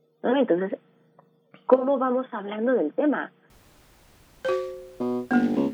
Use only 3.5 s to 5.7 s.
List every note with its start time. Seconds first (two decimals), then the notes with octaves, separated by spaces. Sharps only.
4.45 F#4 C5
5.00 B2
5.31 G1 A#3 B3
5.56 C#2